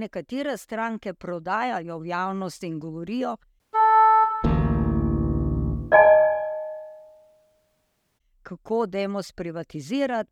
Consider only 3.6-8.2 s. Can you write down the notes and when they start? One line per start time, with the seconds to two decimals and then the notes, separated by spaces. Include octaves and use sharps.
3.74 A4
4.44 A1 D2 E3 A#3
5.92 D5 D#5 G#5 A5